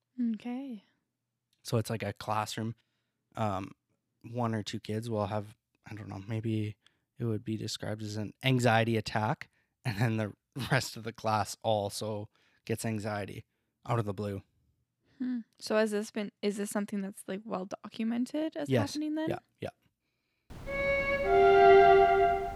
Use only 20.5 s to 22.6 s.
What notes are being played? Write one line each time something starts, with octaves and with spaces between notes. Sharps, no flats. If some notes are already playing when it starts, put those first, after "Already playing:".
C#5
G4 F5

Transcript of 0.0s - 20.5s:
Okay. So it's like a classroom. Um, one or two kids will have, I don't know, maybe it would be described as an anxiety attack. And then the rest of the class also gets anxiety out of the blue. Hmm. So has this been? Is this something that's like well documented as Yes. happening then? Yeah, yeah.